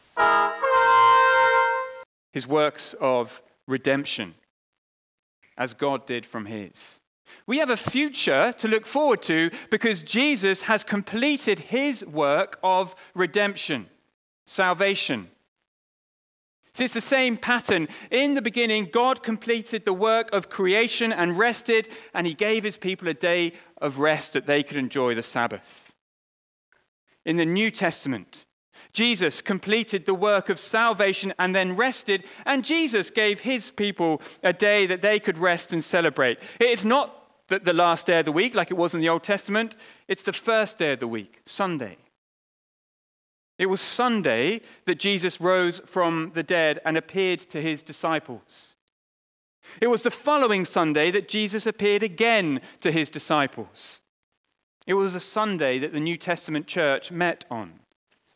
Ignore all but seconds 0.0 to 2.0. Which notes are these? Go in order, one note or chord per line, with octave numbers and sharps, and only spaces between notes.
G#3 E4 G#4 A#4
A#4 C5